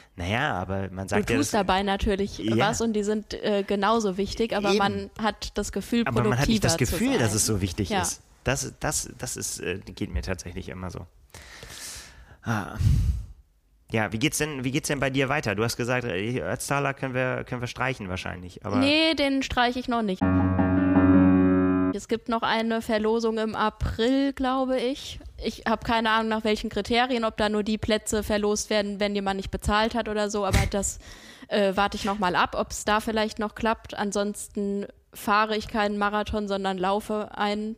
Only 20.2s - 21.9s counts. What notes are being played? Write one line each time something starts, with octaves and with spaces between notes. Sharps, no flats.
F#2
F#2
F#2
D4
F#2
F#3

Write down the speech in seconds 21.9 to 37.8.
Es gibt noch eine Verlosung im April, glaube ich. Ich habe keine Ahnung nach welchen Kriterien, ob da nur die Plätze verlost werden, wenn jemand nicht bezahlt hat oder so, aber das äh, warte ich noch mal ab, ob es da vielleicht noch klappt. Ansonsten fahre ich keinen Marathon, sondern laufe ein.